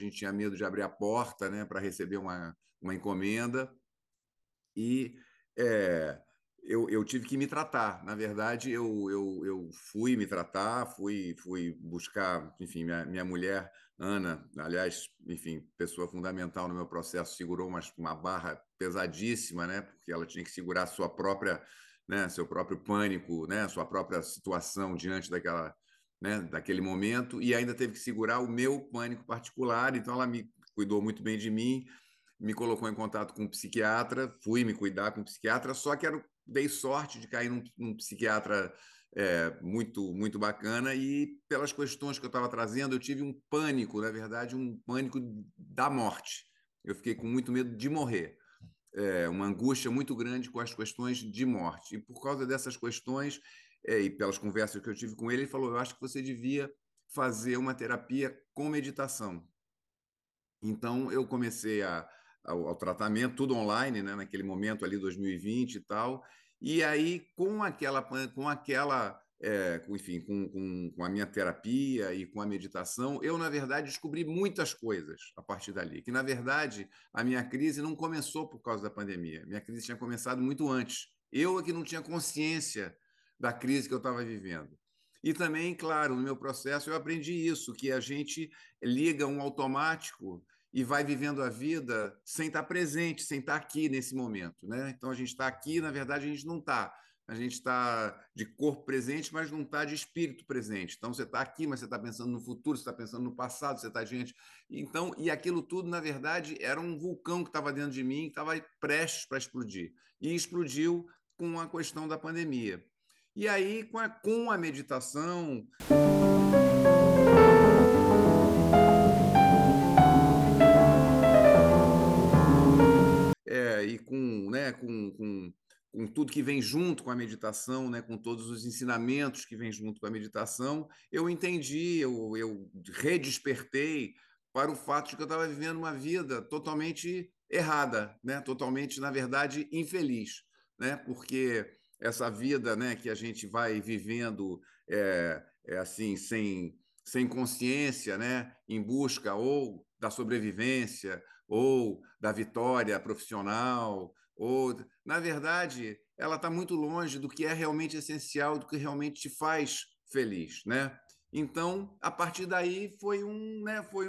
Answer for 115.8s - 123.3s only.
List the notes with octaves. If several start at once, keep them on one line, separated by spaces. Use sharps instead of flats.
D3 D5
G3
G3
G3
C3 C#5
C3
F3 C#5
F1
C3 C5
A#4
E2 A4
E2 A4
G#3
B3
G2
G#3
E3
E2
E2
G#3 F5
G#3
G1
G1
F#2 G5
G1
C#3
F3
D#2 F#5
C#3
D2
G#3
D3 E5
D2
C4
C4
C4 E5
C4 D#5
D5
E2
F3
E2
F3
F1
D#2
C#3
C#3
F2 A#4
F#1